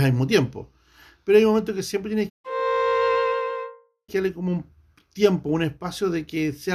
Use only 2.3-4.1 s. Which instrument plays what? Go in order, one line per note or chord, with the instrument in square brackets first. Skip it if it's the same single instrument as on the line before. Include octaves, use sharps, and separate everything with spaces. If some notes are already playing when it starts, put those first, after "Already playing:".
[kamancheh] A#4 C5